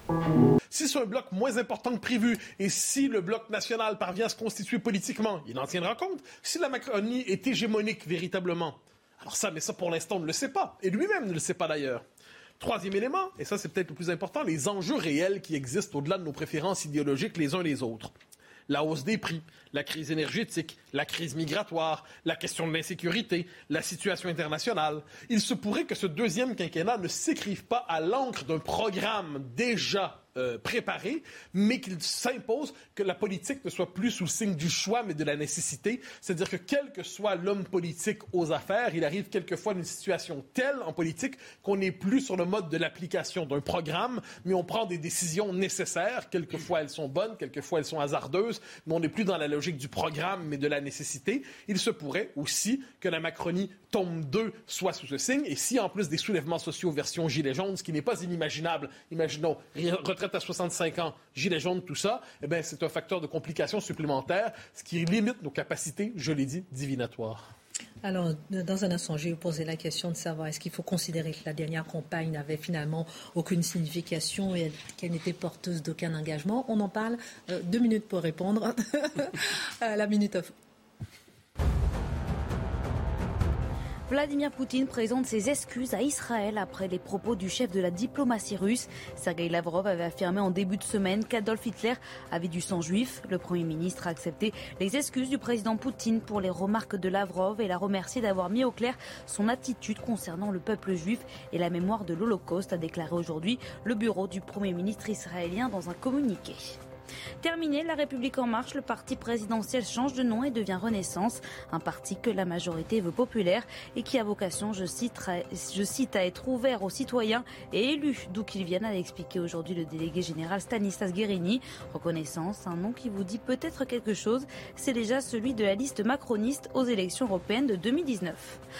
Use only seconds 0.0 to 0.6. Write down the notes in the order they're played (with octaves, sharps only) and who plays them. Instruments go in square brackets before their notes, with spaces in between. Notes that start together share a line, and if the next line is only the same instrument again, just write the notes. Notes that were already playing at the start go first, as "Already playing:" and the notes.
[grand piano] E3
D#3
B2
C#3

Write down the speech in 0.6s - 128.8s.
Si c'est un bloc moins important que prévu et si le bloc national parvient à se constituer politiquement, il en tiendra compte. Si la Macronie est hégémonique véritablement, alors ça, mais ça pour l'instant on ne le sait pas. Et lui-même ne le sait pas d'ailleurs. Troisième élément, et ça c'est peut-être le plus important, les enjeux réels qui existent au-delà de nos préférences idéologiques les uns les autres la hausse des prix, la crise énergétique, la crise migratoire, la question de l'insécurité, la situation internationale. Il se pourrait que ce deuxième quinquennat ne s'écrive pas à l'encre d'un programme déjà euh, préparé, mais qu'il s'impose que la politique ne soit plus sous le signe du choix, mais de la nécessité. C'est-à-dire que quel que soit l'homme politique aux affaires, il arrive quelquefois une situation telle en politique qu'on n'est plus sur le mode de l'application d'un programme, mais on prend des décisions nécessaires. Quelquefois elles sont bonnes, quelquefois elles sont hasardeuses, mais on n'est plus dans la logique du programme, mais de la nécessité. Il se pourrait aussi que la Macronie tombe deux soit sous ce signe, et si en plus des soulèvements sociaux version Gilets jaunes, ce qui n'est pas inimaginable, imaginons retraite à 65 ans, gilet jaune, tout ça, eh bien, c'est un facteur de complication supplémentaire, ce qui limite nos capacités, je l'ai dit, divinatoires. Alors, dans un instant, vous poser la question de savoir est-ce qu'il faut considérer que la dernière campagne n'avait finalement aucune signification et qu'elle n'était porteuse d'aucun engagement? On en parle. Euh, deux minutes pour répondre. la minute of Vladimir Poutine présente ses excuses à Israël après les propos du chef de la diplomatie russe. Sergei Lavrov avait affirmé en début de semaine qu'Adolf Hitler avait du sang juif. Le Premier ministre a accepté les excuses du président Poutine pour les remarques de Lavrov et l'a remercié d'avoir mis au clair son attitude concernant le peuple juif et la mémoire de l'Holocauste, a déclaré aujourd'hui le bureau du Premier ministre israélien dans un communiqué. Terminé, La République en marche, le parti présidentiel change de nom et devient Renaissance, un parti que la majorité veut populaire et qui a vocation, je cite, à être ouvert aux citoyens et élus, d'où qu'ils viennent, a expliqué aujourd'hui le délégué général Stanislas Guérini. Reconnaissance, un nom qui vous dit peut-être quelque chose, c'est déjà celui de la liste macroniste aux élections européennes de 2019.